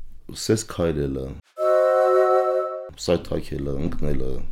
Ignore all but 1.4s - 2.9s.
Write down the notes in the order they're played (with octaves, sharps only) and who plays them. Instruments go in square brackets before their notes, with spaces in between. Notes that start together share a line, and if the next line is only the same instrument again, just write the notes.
[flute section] F#4 C5 D#5 E6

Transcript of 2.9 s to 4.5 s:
սայթակելը, ընկնելը,